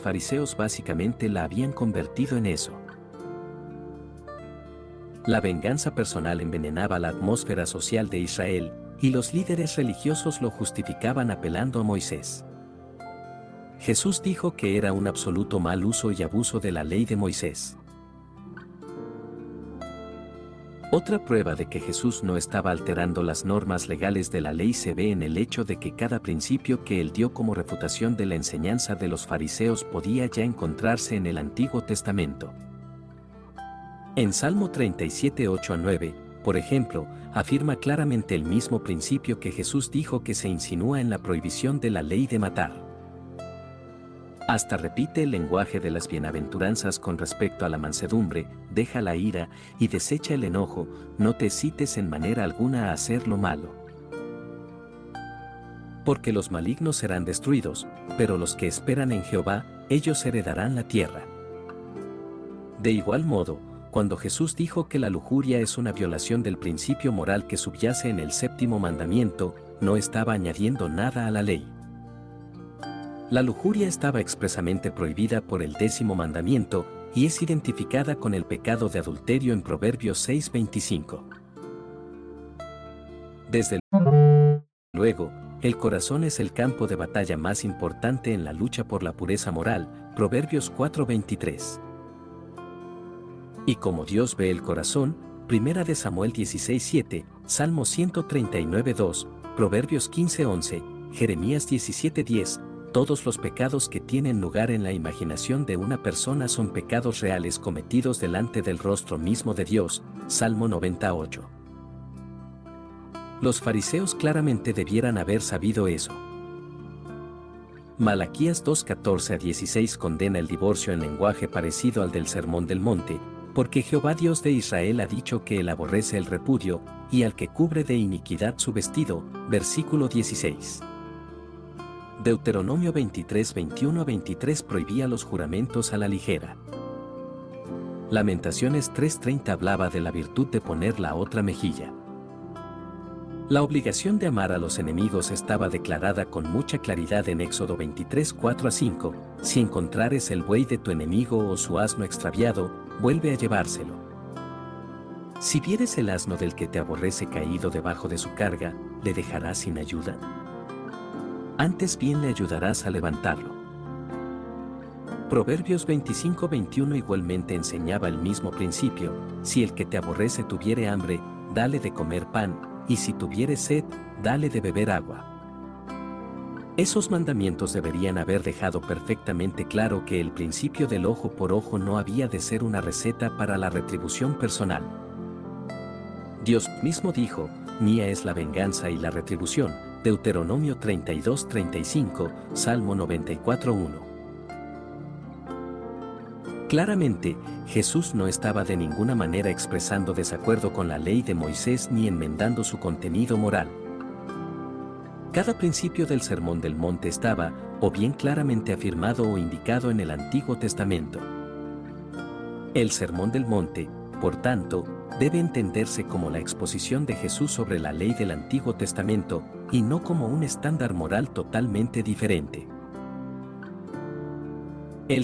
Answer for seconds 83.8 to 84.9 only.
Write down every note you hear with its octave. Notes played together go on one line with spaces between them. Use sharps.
G3
F3
C#3
D3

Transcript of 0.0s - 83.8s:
fariseos básicamente la habían convertido en eso. La venganza personal envenenaba la atmósfera social de Israel, y los líderes religiosos lo justificaban apelando a Moisés. Jesús dijo que era un absoluto mal uso y abuso de la ley de Moisés. Otra prueba de que Jesús no estaba alterando las normas legales de la ley se ve en el hecho de que cada principio que él dio como refutación de la enseñanza de los fariseos podía ya encontrarse en el Antiguo Testamento. En Salmo 37, 8 a 9, por ejemplo, afirma claramente el mismo principio que Jesús dijo que se insinúa en la prohibición de la ley de matar. Hasta repite el lenguaje de las bienaventuranzas con respecto a la mansedumbre, deja la ira y desecha el enojo, no te cites en manera alguna a hacer lo malo. Porque los malignos serán destruidos, pero los que esperan en Jehová, ellos heredarán la tierra. De igual modo, cuando Jesús dijo que la lujuria es una violación del principio moral que subyace en el séptimo mandamiento, no estaba añadiendo nada a la ley. La lujuria estaba expresamente prohibida por el décimo mandamiento y es identificada con el pecado de adulterio en Proverbios 6:25. Desde